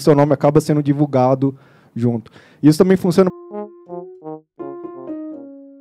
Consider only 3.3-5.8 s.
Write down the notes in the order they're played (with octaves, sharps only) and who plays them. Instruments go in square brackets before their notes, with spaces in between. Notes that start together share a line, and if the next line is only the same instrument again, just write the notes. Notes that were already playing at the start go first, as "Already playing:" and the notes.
Already playing: [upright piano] F4
[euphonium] G#3
[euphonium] F3 [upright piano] F#4
[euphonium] D#3
[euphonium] C#3 [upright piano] F4
[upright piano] F4
[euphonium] C3
[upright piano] D#4
[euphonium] A#2 [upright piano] C#4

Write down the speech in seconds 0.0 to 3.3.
seu nome acaba sendo divulgado junto. Isso também funciona